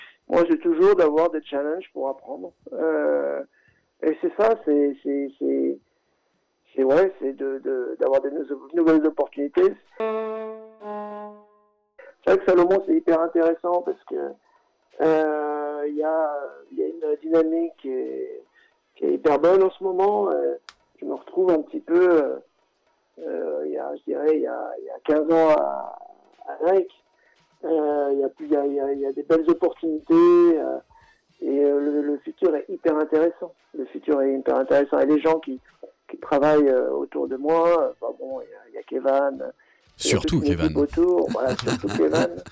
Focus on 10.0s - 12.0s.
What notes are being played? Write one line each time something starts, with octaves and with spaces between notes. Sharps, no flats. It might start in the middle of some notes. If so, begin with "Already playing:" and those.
Already playing: A3
G#3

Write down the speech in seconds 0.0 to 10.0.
moi, j'ai toujours d'avoir des challenges pour apprendre. Euh, et c'est ça, c'est, c'est, c'est, c'est ouais, c'est de, de, d'avoir des nou- nouvelles opportunités.